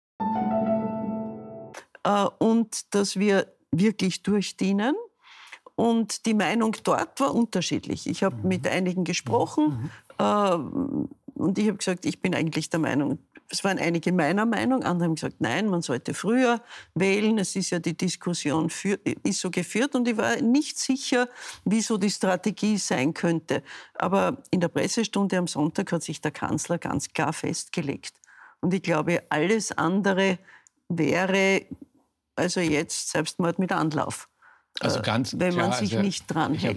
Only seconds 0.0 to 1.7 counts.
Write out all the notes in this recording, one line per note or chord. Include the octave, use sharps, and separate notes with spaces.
A2 A5
F#5
A2
E5
A3
E5
A3
A3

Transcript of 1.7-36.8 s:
Äh, und dass wir wirklich durchdienen. Und die Meinung dort war unterschiedlich. Ich habe mhm. mit einigen gesprochen mhm. äh, und ich habe gesagt, ich bin eigentlich der Meinung, es waren einige meiner Meinung, andere haben gesagt, nein, man sollte früher wählen. Es ist ja die Diskussion für, ist so geführt und ich war nicht sicher, wie so die Strategie sein könnte. Aber in der Pressestunde am Sonntag hat sich der Kanzler ganz klar festgelegt. Und ich glaube, alles andere wäre also jetzt Selbstmord mit Anlauf. Also äh, ganz wenn man klar, sich also nicht dran ich hält.